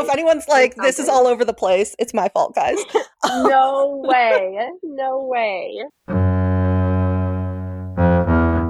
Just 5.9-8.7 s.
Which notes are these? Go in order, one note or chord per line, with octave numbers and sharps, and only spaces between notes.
F#2
F2
E2